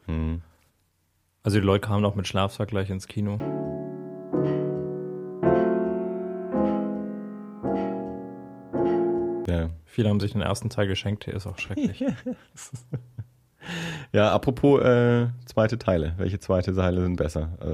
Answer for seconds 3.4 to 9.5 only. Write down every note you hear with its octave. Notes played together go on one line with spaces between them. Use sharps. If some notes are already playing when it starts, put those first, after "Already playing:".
Already playing: D3 F#3 A3 C#4 E4
D3 F#3 B3 D#4
F#3 A3 C4 F4
E3 G#3 C4
B2 G3 A#3 C#4 E4
A#2 F3 A3 C#4 F4